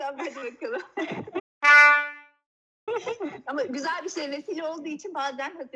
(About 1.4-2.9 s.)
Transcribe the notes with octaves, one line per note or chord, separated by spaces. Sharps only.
D4